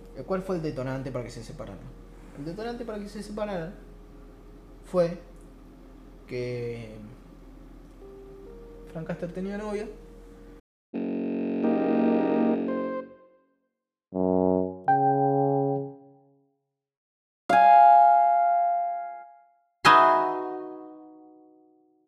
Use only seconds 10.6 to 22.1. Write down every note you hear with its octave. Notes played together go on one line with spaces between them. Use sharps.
F#1
A#3 D#4 G4
C5
F#2
C#3 G5
F5 G#5
D#4 F#4 B4 E5 G#5 C6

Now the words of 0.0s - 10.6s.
¿Cuál fue el detonante para que se separaran? El detonante para que se separaran fue que Frank Caster tenía novia.